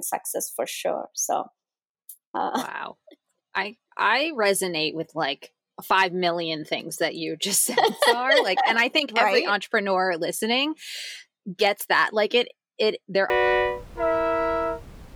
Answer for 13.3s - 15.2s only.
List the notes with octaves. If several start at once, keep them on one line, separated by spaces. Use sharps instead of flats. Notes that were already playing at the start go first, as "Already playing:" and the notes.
Already playing: F#4 B4 D5
E4 A#4 E5